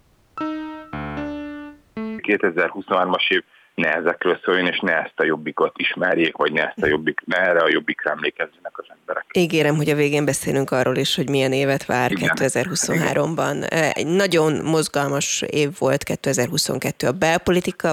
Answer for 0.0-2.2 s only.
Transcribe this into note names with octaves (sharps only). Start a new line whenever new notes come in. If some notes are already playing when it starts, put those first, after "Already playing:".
D#4 E6
D2
D4
A3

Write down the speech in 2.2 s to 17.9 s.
2023-as év ne ezekről szóljon, és ne ezt a jobbikot ismerjék, vagy ne, ezt a jobbik, ne erre a jobbikra emlékezzenek az emberek. Ígérem, hogy a végén beszélünk arról is, hogy milyen évet vár 2023-ban. Egy nagyon mozgalmas év volt 2022 a belpolitika,